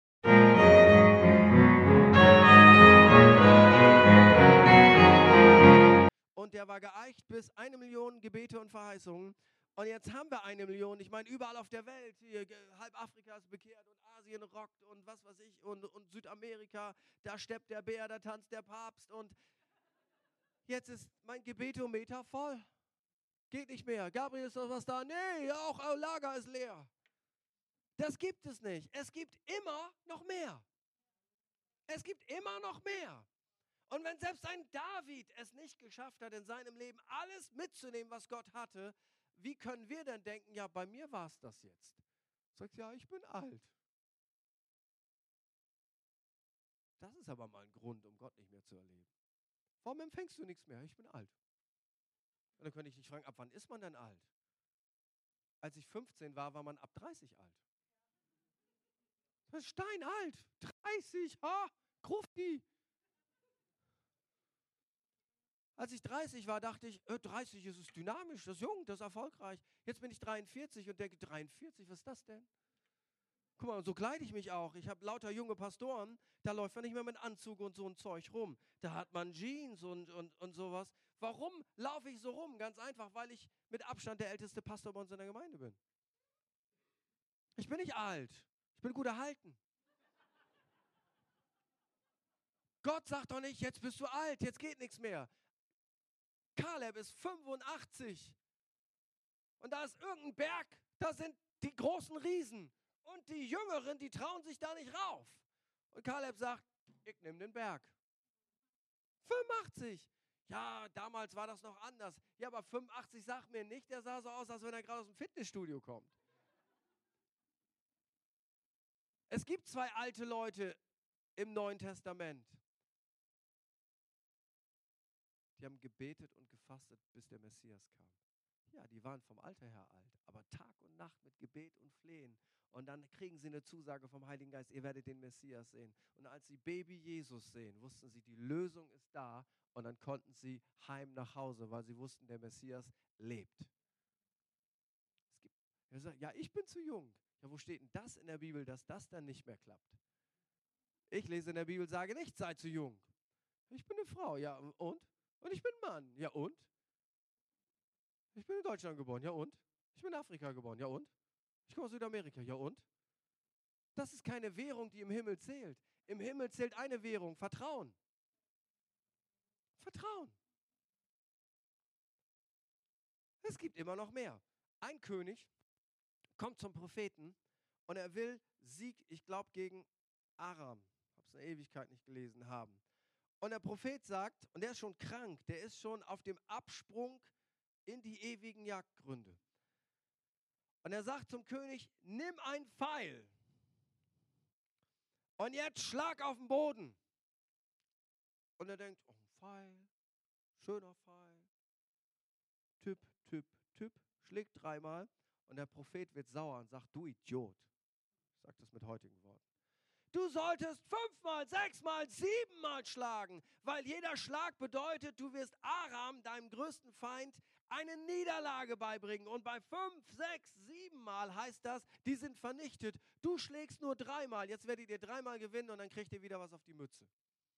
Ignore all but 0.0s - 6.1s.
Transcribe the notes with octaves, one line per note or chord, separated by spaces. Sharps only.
A#2 F3 G#3 A#4
F2 C#3 F#3 D#5
G#2 F#3
F#2 F3 G#3
B2 F#3
F#2 C#3 G#3
G#2 D#3 F#3 C#5
G#2 D#3 F#3 D#5
F2 D#3 G#3
A#2 G#3 C#5
G#2 F3 G#3 B4
B2 G#3
G#2 F3 G#3
F2 C#3 F#3 A#4
B2 F#3 F#4
F2 D#3 F#3 G#4
F2 F3 G#3 A#4
F#2 C#3 F3 G#3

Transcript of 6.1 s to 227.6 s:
und der war geeicht bis eine Million Gebete und Verheißungen. Und jetzt haben wir eine Million. Ich meine, überall auf der Welt, hier, halb Afrika ist bekehrt und Asien rockt und was weiß ich und, und Südamerika, da steppt der Bär, da tanzt der Papst und jetzt ist mein Gebetometer voll. Geht nicht mehr. Gabriel, ist noch was da? Nee, auch Lager ist leer. Das gibt es nicht. Es gibt immer noch mehr. Es gibt immer noch mehr. Und wenn selbst ein David es nicht geschafft hat, in seinem Leben alles mitzunehmen, was Gott hatte, wie können wir denn denken, ja, bei mir war es das jetzt? Sagt, ja, ich bin alt. Das ist aber mal ein Grund, um Gott nicht mehr zu erleben. Warum empfängst du nichts mehr? Ich bin alt. Und dann könnte ich dich fragen, ab wann ist man denn alt? Als ich 15 war, war man ab 30 alt. Das ist steinalt. 30, ha, Krufti. Als ich 30 war, dachte ich, 30 ist es dynamisch, das ist jung, das ist erfolgreich. Jetzt bin ich 43 und denke, 43, was ist das denn? Guck mal, so kleide ich mich auch. Ich habe lauter junge Pastoren, da läuft man nicht mehr mit Anzug und so ein Zeug rum. Da hat man Jeans und, und, und sowas. Warum laufe ich so rum? Ganz einfach, weil ich mit Abstand der älteste Pastor bei uns in der Gemeinde bin. Ich bin nicht alt, ich bin gut erhalten. Gott sagt doch nicht, jetzt bist du alt, jetzt geht nichts mehr. Kaleb ist 85. Und da ist irgendein Berg, da sind die großen Riesen. Und die Jüngeren, die trauen sich da nicht rauf. Und Kaleb sagt, ich nehme den Berg. 85. Ja, damals war das noch anders. Ja, aber 85 sagt mir nicht, der sah so aus, als wenn er gerade aus dem Fitnessstudio kommt. Es gibt zwei alte Leute im Neuen Testament. Die haben gebetet und gefastet, bis der Messias kam. Ja, die waren vom Alter her alt, aber Tag und Nacht mit Gebet und Flehen. Und dann kriegen sie eine Zusage vom Heiligen Geist, ihr werdet den Messias sehen. Und als sie Baby Jesus sehen, wussten sie, die Lösung ist da. Und dann konnten sie heim nach Hause, weil sie wussten, der Messias lebt. Es gibt, sagt, ja, ich bin zu jung. Ja, wo steht denn das in der Bibel, dass das dann nicht mehr klappt? Ich lese in der Bibel, sage nicht, sei zu jung. Ich bin eine Frau, ja, und? Und ich bin Mann. Ja und? Ich bin in Deutschland geboren. Ja und? Ich bin in Afrika geboren. Ja und? Ich komme aus Südamerika. Ja und? Das ist keine Währung, die im Himmel zählt. Im Himmel zählt eine Währung, Vertrauen. Vertrauen. Es gibt immer noch mehr. Ein König kommt zum Propheten und er will Sieg, ich glaube, gegen Aram. Ich habe es eine Ewigkeit nicht gelesen haben. Und der Prophet sagt, und der ist schon krank, der ist schon auf dem Absprung in die ewigen Jagdgründe. Und er sagt zum König, nimm ein Pfeil und jetzt schlag auf den Boden. Und er denkt, oh, ein Pfeil, schöner Pfeil. Typ, Typ, Typ, schlägt dreimal und der Prophet wird sauer und sagt, du Idiot. Ich sage das mit heutigen Worten. Du solltest fünfmal, sechsmal, siebenmal schlagen, weil jeder Schlag bedeutet, du wirst Aram, deinem größten Feind, eine Niederlage beibringen. Und bei fünf, sechs, siebenmal heißt das, die sind vernichtet. Du schlägst nur dreimal, jetzt werdet ihr dreimal gewinnen und dann kriegt ihr wieder was auf die Mütze.